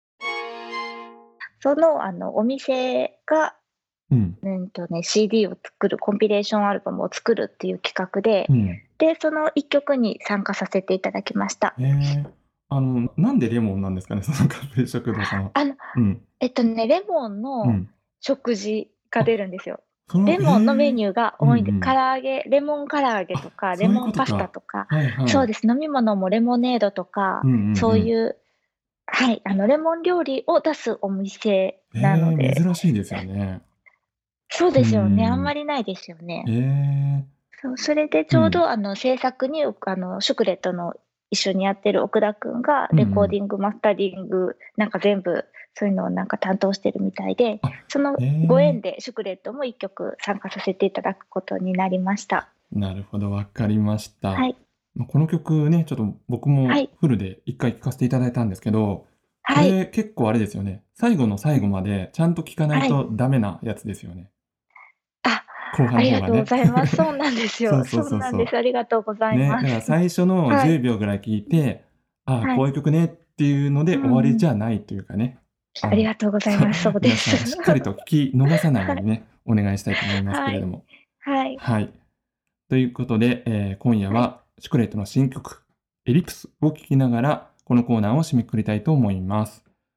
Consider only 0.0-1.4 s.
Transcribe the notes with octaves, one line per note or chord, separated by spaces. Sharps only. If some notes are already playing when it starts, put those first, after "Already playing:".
A#3 F4 G#4 C#6
C6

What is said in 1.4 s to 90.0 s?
その、あの、お店が、うんうんとね、CD を作る、コンピレーションアルバムを作るっていう企画で、うんで、その一曲に参加させていただきました。えーあの、なんでレモンなんですかね、 そのカフェ食堂さんは。あの、うん。えっとね、レモンうのん。食事が出るんですよ。レモンのメニューが多いんで、うんうん唐揚げ、レモン唐揚げとあか、レモンパスタとか、はいはい。そうです。飲み物もレモネードとか、うんうんうんそういう、はい、あの、レモン料理を出すお店なので、えー珍しいですよね。そうですよね。うんあんまりないですよね。えー、そうそれでちょうど、あの制作にあのシュクレットの一緒にやってる奥田くんがうんレコーディング、マスタリングなんか全部そういうのをなんか担当してるみたいであそのご縁でシュクレットも一曲参加させていただくことになりました。なるほど、わかりました。はいまあこの曲ね、ちょっと僕もはいフルで一回聴かせていただいたんですけど、こはい、れ結構あれですよね。最後の最後までちゃんと聴かないとダメなやつですよね。あ後半ありがとうご。ざいます。そうなんですよ。そうそうそうなんです。ありがとうございね、だます。から最初のはい10秒ぐらい聞いて、あはいこういう曲ねっていうので終わりじゃないというかね。ありがとうございます。そうです。しっかりと聞き逃さないようにね、お願いしたいと思いますけれども。はい。はい。ということで、えー今夜はシュクレットの新曲、エリプスを聴きながら、このコーナーを締めくくりたいと思います。